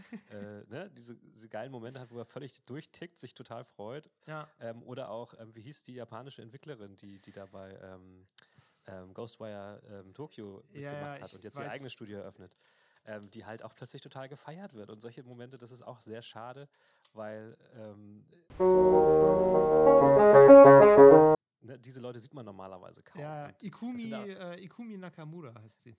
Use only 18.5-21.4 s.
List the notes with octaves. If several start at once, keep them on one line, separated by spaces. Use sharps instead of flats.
F#3
D#2
D#3
D#2
F#3
D#2
D#3
D#2
C#4
C#3
G#3
C#3
C#4
C#3
G#3
C#3
D#3